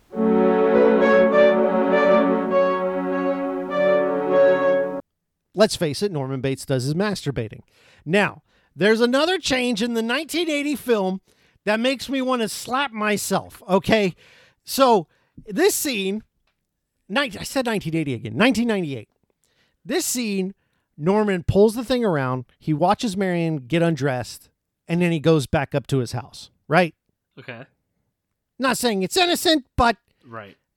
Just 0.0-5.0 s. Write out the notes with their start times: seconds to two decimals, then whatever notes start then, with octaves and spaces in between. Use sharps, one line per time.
0.14 F#3 A3 C#4
0.73 B4
1.03 C#5
1.32 F#3 A3 C#4 D5
1.92 D5
2.52 F#3 C#4 C#5
3.11 C#5
3.71 D3 F#3 C#4 D5
4.30 C#5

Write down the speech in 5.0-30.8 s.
let's face it, Norman Bates does his masturbating. Now, there's another change in the 1980 film that makes me want to slap myself. Okay. So this scene, 19, I said 1980 again, 1998. This scene, Norman pulls the thing around, he watches Marion get undressed, and then he goes back up to his house, right? Okay. Not saying it's innocent, but Right.